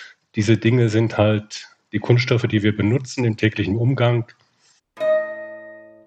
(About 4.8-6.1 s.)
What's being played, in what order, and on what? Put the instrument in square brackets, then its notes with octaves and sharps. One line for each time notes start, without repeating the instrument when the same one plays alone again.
[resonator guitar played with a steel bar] A2 D#5